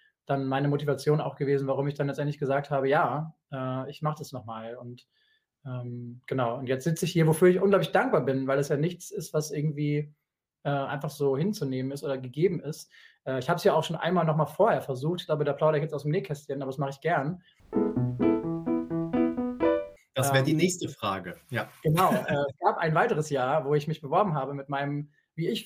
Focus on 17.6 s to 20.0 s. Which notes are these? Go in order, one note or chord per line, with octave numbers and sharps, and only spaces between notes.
G#3 B3 E4 A4
B2
G#3 B3 E4 A4
E3
B3 E4
E3
B3 E4
B3
E4 B4 D5